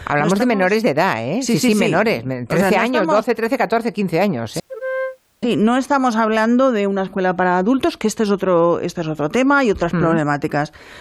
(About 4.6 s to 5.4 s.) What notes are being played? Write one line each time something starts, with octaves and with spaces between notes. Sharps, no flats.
C5
A4
C5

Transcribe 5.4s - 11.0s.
Sí, no estamos hablando de una escuela para adultos, que este es otro, este es otro tema y otras problemáticas.